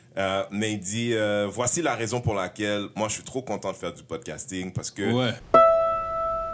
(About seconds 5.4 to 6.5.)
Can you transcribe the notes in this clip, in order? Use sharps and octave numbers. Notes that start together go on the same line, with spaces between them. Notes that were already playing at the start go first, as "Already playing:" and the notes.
E5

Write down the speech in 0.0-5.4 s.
euh, mais il dit, euh, voici la raison pour laquelle moi je suis trop content de faire du podcasting parce que Ouais.